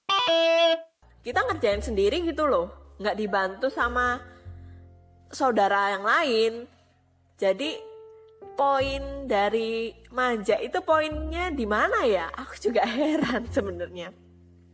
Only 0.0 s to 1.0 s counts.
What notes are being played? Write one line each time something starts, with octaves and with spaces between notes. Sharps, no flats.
G4
B4
E4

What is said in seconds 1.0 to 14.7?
kita ngerjain sendiri gitu loh, nggak dibantu sama saudara yang lain. Jadi poin dari manja itu poinnya di mana ya? Aku juga heran sebenarnya.